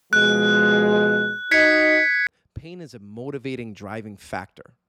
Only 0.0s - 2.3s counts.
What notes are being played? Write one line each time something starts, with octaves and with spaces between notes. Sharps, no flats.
B2 F3 G#3 F#6
D#4 F#4 D#5 G#6 B6 C#7